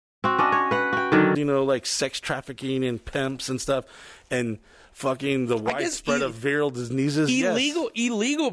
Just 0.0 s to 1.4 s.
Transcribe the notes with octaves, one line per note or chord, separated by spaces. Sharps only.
C4 F#4
C#4 D4 D#5
C#5
B4 F#5
F#4 G5
D3 D#3 F#3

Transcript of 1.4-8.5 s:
you know, like sex trafficking and pimps and stuff, and fucking the widespread e- of viral diseases? Yes. Illegal illegal